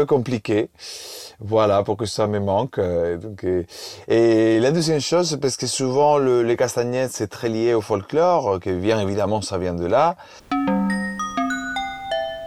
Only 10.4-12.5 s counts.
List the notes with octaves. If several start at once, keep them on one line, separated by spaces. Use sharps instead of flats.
C#4
G3
A#6
D#6
C4
F#6
G5
E5